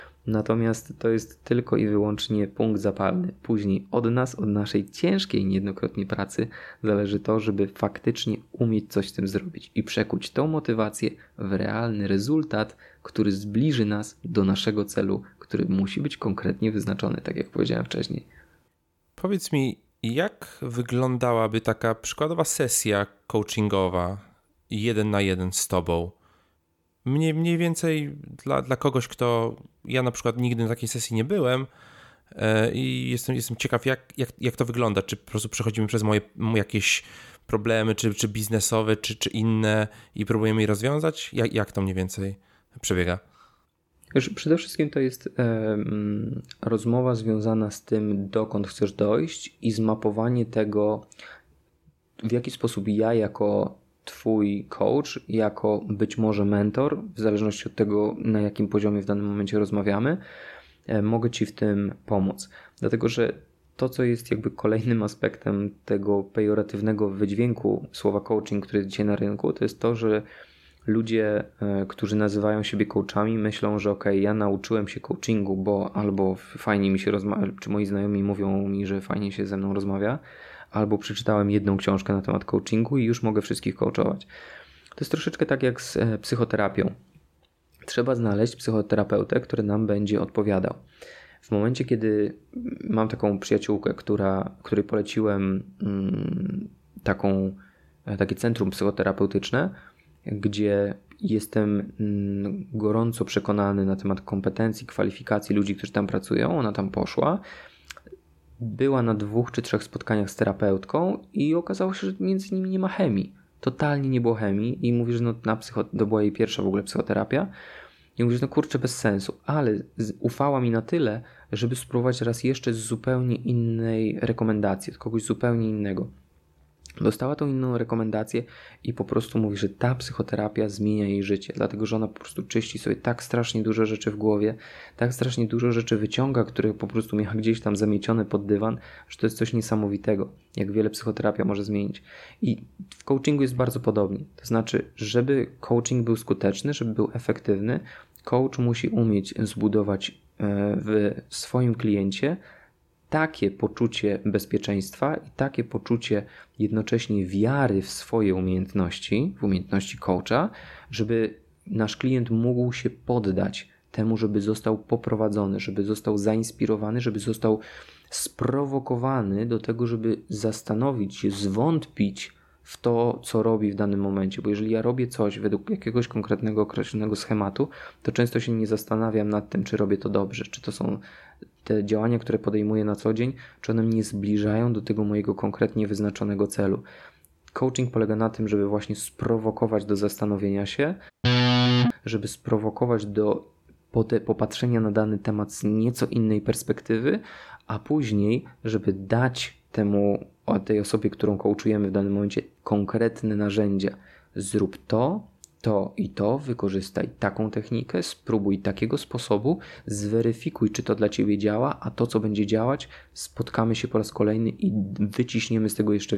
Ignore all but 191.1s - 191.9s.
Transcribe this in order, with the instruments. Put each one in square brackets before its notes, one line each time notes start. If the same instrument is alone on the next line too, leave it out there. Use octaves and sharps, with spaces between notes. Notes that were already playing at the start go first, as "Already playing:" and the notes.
[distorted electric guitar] B2 B3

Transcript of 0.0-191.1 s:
Natomiast to jest tylko i wyłącznie punkt zapalny. Później od nas, od naszej ciężkiej niejednokrotnie pracy zależy to, żeby faktycznie umieć coś z tym zrobić i przekuć tą motywację w realny rezultat, który zbliży nas do naszego celu, który musi być konkretnie wyznaczony, tak jak powiedziałem wcześniej. Powiedz mi, jak wyglądałaby taka przykładowa sesja coachingowa jeden na jeden z tobą? Mniej, mniej więcej dla, dla kogoś, kto. Ja na przykład nigdy na takiej sesji nie byłem. E, I jestem, jestem ciekaw, jak, jak, jak to wygląda. Czy po prostu przechodzimy przez moje, jakieś problemy, czy, czy biznesowe, czy, czy inne i próbujemy je rozwiązać? Jak, jak to mniej więcej przebiega? Przede wszystkim to jest e, rozmowa związana z tym, dokąd chcesz dojść i zmapowanie tego, w jaki sposób ja jako Twój coach jako być może mentor, w zależności od tego, na jakim poziomie w danym momencie rozmawiamy, e, mogę Ci w tym pomóc. Dlatego, że to, co jest jakby kolejnym aspektem tego pejoratywnego wydźwięku słowa coaching, który jest dzisiaj na rynku, to jest to, że ludzie, e, którzy nazywają siebie coachami, myślą, że ok, ja nauczyłem się coachingu, bo albo fajnie mi się rozmawia, czy moi znajomi mówią mi, że fajnie się ze mną rozmawia, albo przeczytałem jedną książkę na temat coachingu i już mogę wszystkich coachować. To jest troszeczkę tak jak z e, psychoterapią. Trzeba znaleźć psychoterapeutę, który nam będzie odpowiadał. W momencie, kiedy mam taką przyjaciółkę, która, której poleciłem mm, taką, e, takie centrum psychoterapeutyczne, gdzie jestem mm, gorąco przekonany na temat kompetencji, kwalifikacji ludzi, którzy tam pracują. Ona tam poszła była na dwóch czy trzech spotkaniach z terapeutką i okazało się, że między nimi nie ma chemii. Totalnie nie było chemii i mówi, że no na psycho, to była jej pierwsza w ogóle psychoterapia. I mówi, że no kurczę, bez sensu, ale ufała mi na tyle, żeby spróbować raz jeszcze z zupełnie innej rekomendacji, od kogoś zupełnie innego. Dostała tą inną rekomendację i po prostu mówi, że ta psychoterapia zmienia jej życie, dlatego że ona po prostu czyści sobie tak strasznie dużo rzeczy w głowie, tak strasznie dużo rzeczy wyciąga, które po prostu miała gdzieś tam zamiecione pod dywan, że to jest coś niesamowitego, jak wiele psychoterapia może zmienić. I w coachingu jest bardzo podobnie. To znaczy, żeby coaching był skuteczny, żeby był efektywny, coach musi umieć zbudować e, w swoim kliencie takie poczucie bezpieczeństwa i takie poczucie jednocześnie wiary w swoje umiejętności, w umiejętności coacha, żeby nasz klient mógł się poddać temu, żeby został poprowadzony, żeby został zainspirowany, żeby został sprowokowany do tego, żeby zastanowić się, zwątpić w to, co robi w danym momencie. Bo jeżeli ja robię coś według jakiegoś konkretnego, określonego schematu, to często się nie zastanawiam nad tym, czy robię to dobrze, czy to są te działania, które podejmuję na co dzień, czy one mnie zbliżają do tego mojego konkretnie wyznaczonego celu. Coaching polega na tym, żeby właśnie sprowokować do zastanowienia się,